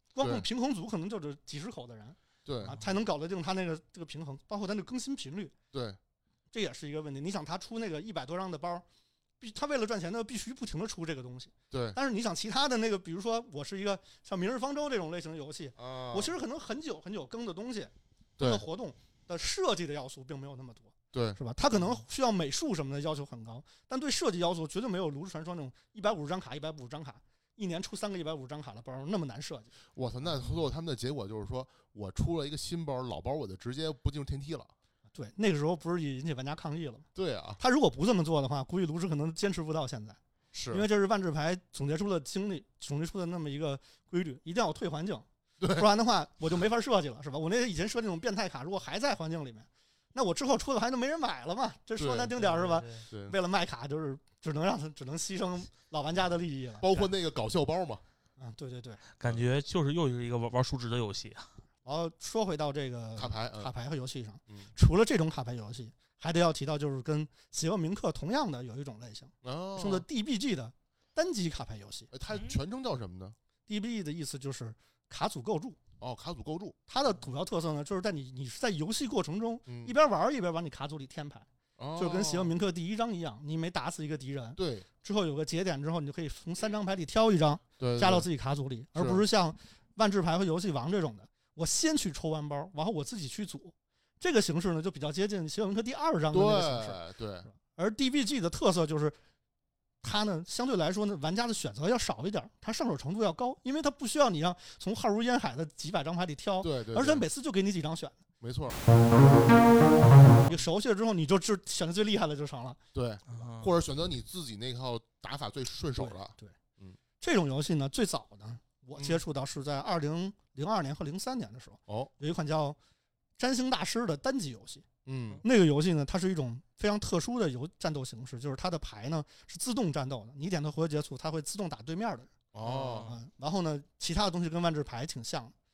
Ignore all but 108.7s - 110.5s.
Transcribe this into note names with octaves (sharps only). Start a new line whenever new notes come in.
A#2
A#2
C#3
A#2
A#3
D#3
A#2
C#3
A#2